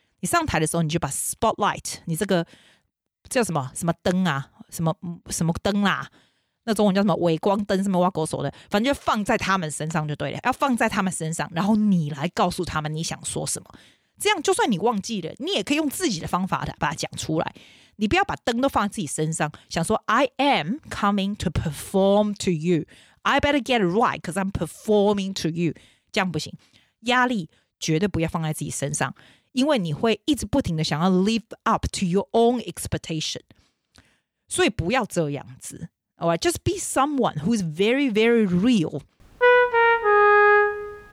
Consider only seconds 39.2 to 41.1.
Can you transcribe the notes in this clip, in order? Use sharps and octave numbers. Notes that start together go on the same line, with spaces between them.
B4
A#4
G#4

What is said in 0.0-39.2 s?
你上台的时候，你就把 spotlight，你这个 叫什么什么灯啊，什么什么灯啦、啊，那中文叫什么伪光灯，什么挖狗手的，反正就放在他们身上就对了，要放在他们身上，然后你来告诉他们你想说什么。这样就算你忘记了，你也可以用自己的方法的把它讲出来。你不要把灯都放在自己身上，想说 I am coming to perform to you. I better get right, because I'm performing to you。这样不行，压力绝对不要放在自己身上。因为你会一直不停的想要 live up to your own expectation，所以不要这样子，Alright，just be someone who is very very real。